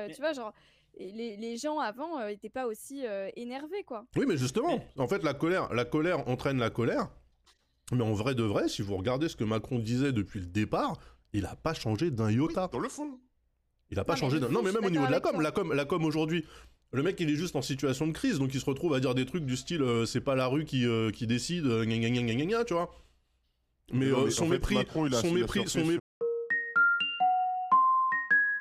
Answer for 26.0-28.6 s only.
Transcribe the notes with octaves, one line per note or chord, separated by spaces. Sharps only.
A#4
A#6
F6
F7
F#5
C6
A#6
G#6